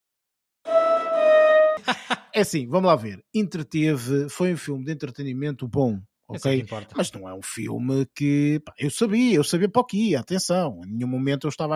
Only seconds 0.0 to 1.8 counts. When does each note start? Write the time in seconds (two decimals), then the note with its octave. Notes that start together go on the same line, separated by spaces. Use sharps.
0.68 E5
1.15 D#5